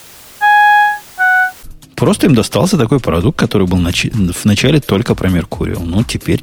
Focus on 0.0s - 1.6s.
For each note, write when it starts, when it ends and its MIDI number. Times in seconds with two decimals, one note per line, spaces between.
0.42 0.94 80
1.19 1.45 78